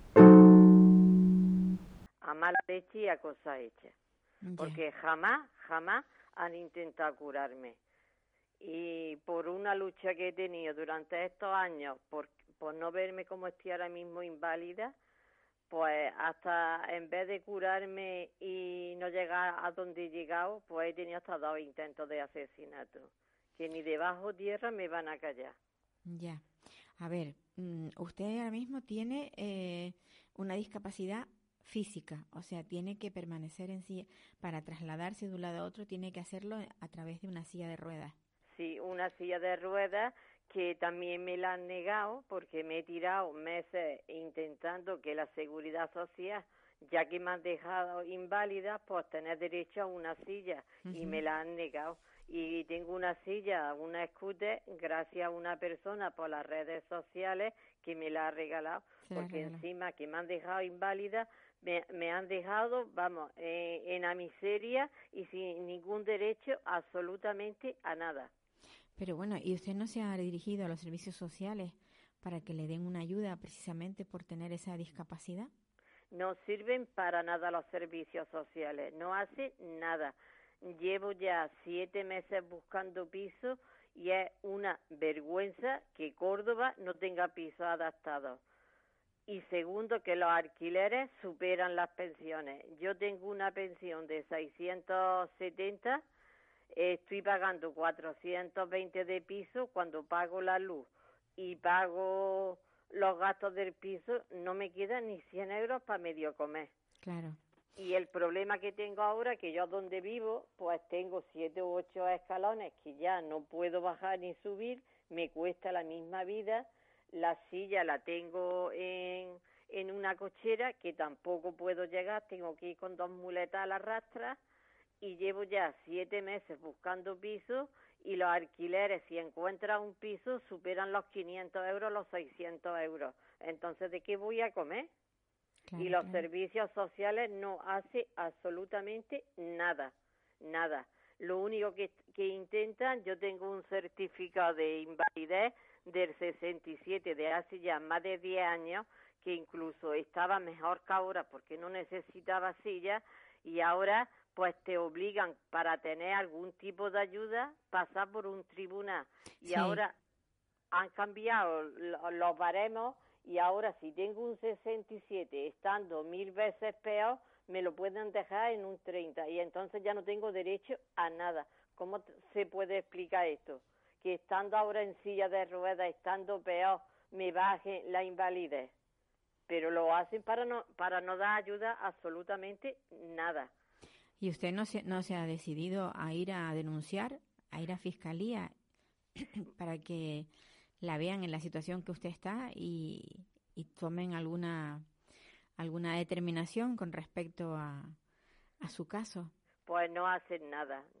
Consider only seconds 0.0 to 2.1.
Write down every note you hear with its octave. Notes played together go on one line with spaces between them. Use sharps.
F#3 D#4 F#4 A4 C5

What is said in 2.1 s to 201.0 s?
a mala leche y a cosas hechas. Porque jamás, jamás han intentado curarme. Y por una lucha que he tenido durante estos años, por, por no verme como estoy ahora mismo inválida, pues hasta en vez de curarme y no llegar a donde he llegado, pues he tenido hasta dos intentos de asesinato, que ni debajo tierra me van a callar. Ya. A ver, mm, usted ahora mismo tiene eh, una discapacidad física, o sea, tiene que permanecer en silla, para trasladarse de un lado a otro, tiene que hacerlo a través de una silla de ruedas. Sí, una silla de ruedas que también me la han negado porque me he tirado meses intentando que la seguridad social, ya que me han dejado inválida, pues tener derecho a una silla y me la han negado. Y tengo una silla, una scooter, gracias a una persona por las redes sociales que me la ha regalado, porque encima que me han dejado inválida, me, me han dejado, vamos, eh, en la miseria y sin ningún derecho absolutamente a nada. Pero bueno, ¿y usted no se ha dirigido a los servicios sociales para que le den una ayuda precisamente por tener esa discapacidad? No sirven para nada los servicios sociales, no hacen nada. Llevo ya siete meses buscando piso y es una vergüenza que Córdoba no tenga pisos adaptados. Y segundo, que los alquileres superan las pensiones. Yo tengo una pensión de 670, eh, estoy pagando 420 de piso cuando pago la luz y pago los gastos del piso, no me quedan ni 100 euros para medio comer. Claro. Y el problema que tengo ahora, que yo donde vivo, pues tengo siete u ocho escalones que ya no puedo bajar ni subir, me cuesta la misma vida, la silla la tengo en, en una cochera que tampoco puedo llegar, tengo que ir con dos muletas a la rastra y llevo ya siete meses buscando piso y los alquileres, si encuentras un piso, superan los 500 euros, los 600 euros. Entonces, ¿de qué voy a comer? claro, y los claro. servicios sociales no hace absolutamente nada, nada. Lo único que, que intentan, yo tengo un certificado de invalidez del 67 de hace ya más de 10 años, que incluso estaba mejor que ahora porque no necesitaba silla y ahora pues te obligan para tener algún tipo de ayuda pasar por un tribunal y Sí. ahora han cambiado lo- los baremos y ahora si tengo un 67 estando mil veces peor, me lo pueden dejar en un 30 y entonces ya no tengo derecho a nada. ¿Cómo se puede explicar esto? Que estando ahora en silla de ruedas, estando peor, me baje la invalidez. Pero lo hacen para no, para no dar ayuda absolutamente nada. ¿Y usted no se, no se ha decidido a ir a denunciar, a ir a fiscalía para que la vean en la situación que usted está y, tomen alguna alguna determinación con respecto a, a su caso? Pues no hacen nada.